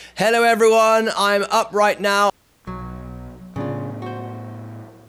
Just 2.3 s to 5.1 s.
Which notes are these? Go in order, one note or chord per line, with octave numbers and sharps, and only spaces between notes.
B1 F#3
A2 C#3 F#3 B3 D4 F4
F#4 C5